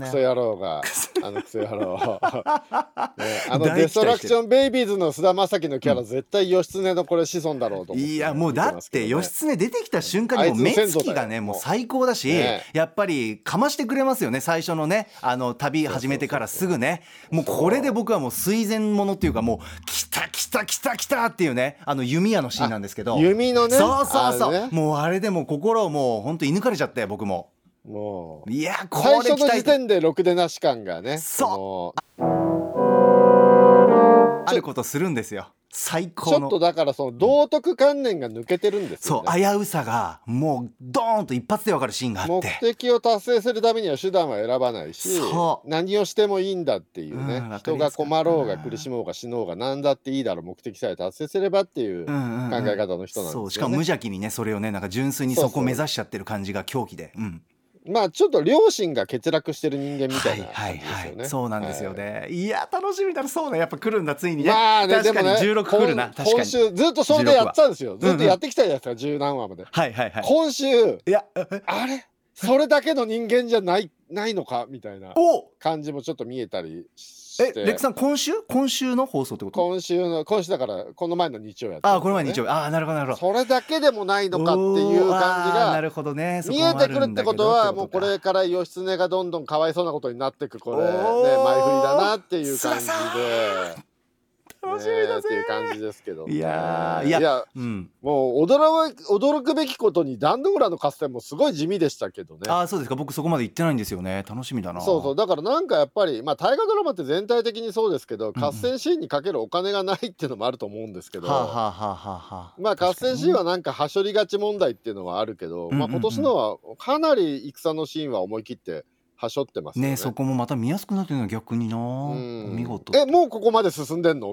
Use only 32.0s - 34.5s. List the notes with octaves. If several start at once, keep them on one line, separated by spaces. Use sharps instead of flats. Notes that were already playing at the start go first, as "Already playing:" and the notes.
F#2 B2 E3
C#3 F#3 G3 B3 B4 C5
D3 G3 A3 A#3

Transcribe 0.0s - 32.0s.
のクソ野郎が。あのクソ野郎、ね、あの大デストラクションベイビーズの菅田将暉のキャラ、絶対義経のこれ子孫だろうと思っていやもうだって義経出てきた瞬間にもう目つきがねもう最高だし、ねやっぱりかましてくれますよね最初のねあの旅始めてからすぐね。もうこれで僕はもう垂涎ものっていうかもう来た来た来た来たっていうねあの弓矢のシーンなんですけど。弓のね。そうそうそう、ね。もうあれでもう心をもう本当射抜かれちゃって僕も。もう。いやこ最れ期待初の時点でろくでなし感がねそう。